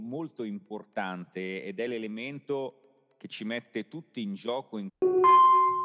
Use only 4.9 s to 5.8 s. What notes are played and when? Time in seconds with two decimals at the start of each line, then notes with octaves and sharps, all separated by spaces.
5.02 F#4
5.24 C6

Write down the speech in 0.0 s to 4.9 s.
molto importante ed è l'elemento che ci mette tutti in gioco in